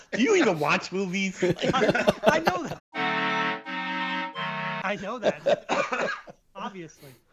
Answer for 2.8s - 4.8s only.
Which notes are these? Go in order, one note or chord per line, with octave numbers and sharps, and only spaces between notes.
D3 F#3 A3 C4 D#4 F#5
D6
F#3 C4 D#4
C6
D#3 F#3 A3 C6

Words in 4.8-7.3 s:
I know that. Obviously.